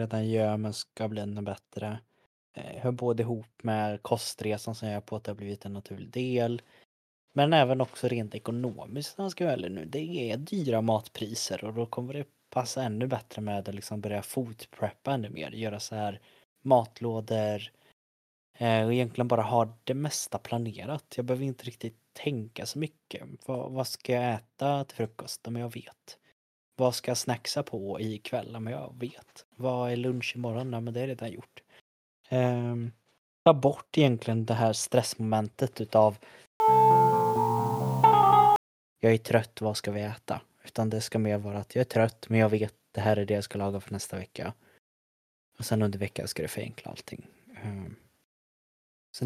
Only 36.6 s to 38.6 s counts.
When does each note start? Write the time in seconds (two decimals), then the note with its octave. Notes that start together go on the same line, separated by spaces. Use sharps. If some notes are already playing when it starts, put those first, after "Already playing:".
Already playing: A4
36.68 C2
36.91 F3
37.12 A#2
37.36 A#2
37.58 C2
37.80 C2
38.03 C2 A4
38.13 G#4
38.23 C2 G4
38.33 G#4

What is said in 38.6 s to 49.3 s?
jag är trött, vad ska vi äta? Utan det ska mer vara att jag är trött, men jag vet det här är det jag ska laga för nästa vecka. Och sen under veckan ska det förenkla allting. Ehm, så